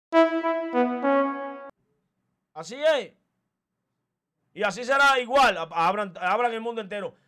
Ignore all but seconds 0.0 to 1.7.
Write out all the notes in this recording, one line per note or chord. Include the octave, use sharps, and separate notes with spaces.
E4
E4
B3
C#4